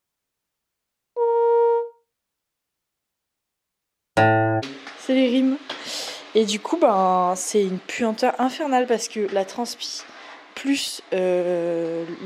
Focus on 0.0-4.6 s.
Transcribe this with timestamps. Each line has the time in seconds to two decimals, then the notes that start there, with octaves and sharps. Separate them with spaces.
1.18 A#4
4.17 A2